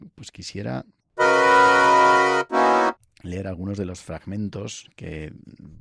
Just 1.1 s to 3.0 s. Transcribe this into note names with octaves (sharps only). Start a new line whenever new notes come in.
C#3 F#4 A#4 B4 D#5 B5
A#3 B3 C#4 D#4 E4 F#4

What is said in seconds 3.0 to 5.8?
leer algunos de los fragmentos que